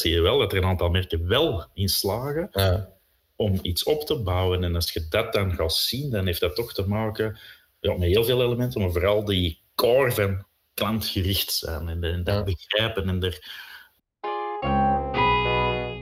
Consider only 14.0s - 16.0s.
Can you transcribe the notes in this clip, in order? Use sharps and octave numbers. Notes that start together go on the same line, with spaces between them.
F4 G#4 D5
C#2 C4 C#5 F5 G5
B1 B3 G#4 B5
B2